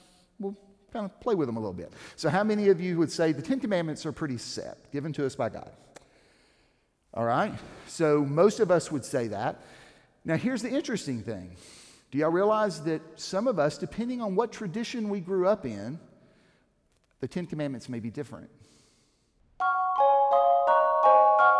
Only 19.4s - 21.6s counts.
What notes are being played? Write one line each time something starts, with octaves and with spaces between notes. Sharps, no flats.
F#5 C#6 F6
C#5 G#5 C6
C#5 F5 C6 D#6
D#5 A#5 C#6 F#6
C5 D#5 G#5 C#6
F#5 C#6 F6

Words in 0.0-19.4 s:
well kind of play with them a little bit. So, how many of you would say the Ten Commandments are pretty set, given to us by God? All right? So, most of us would say that. Now, here's the interesting thing. Do y'all realize that some of us, depending on what tradition we grew up in, the Ten Commandments may be different?